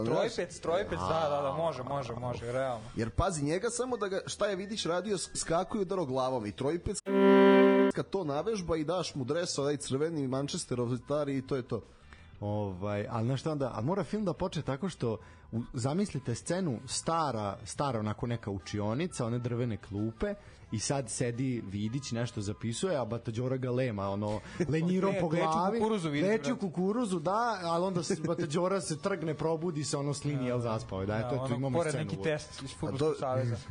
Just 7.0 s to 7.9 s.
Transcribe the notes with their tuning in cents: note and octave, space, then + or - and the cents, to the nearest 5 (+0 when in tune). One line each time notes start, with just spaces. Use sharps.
G3 +0 C4 +0